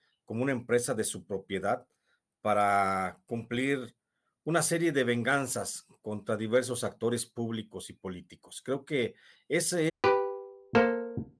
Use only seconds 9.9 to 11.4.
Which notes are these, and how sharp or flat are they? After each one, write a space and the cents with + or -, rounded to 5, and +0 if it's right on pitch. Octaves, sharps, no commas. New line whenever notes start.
G4 +0 B4 +0
A#3 +0 A4 +15 C5 +0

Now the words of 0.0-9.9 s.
como una empresa de su propiedad, para cumplir una serie de venganzas contra diversos actores públicos y políticos. Creo que ese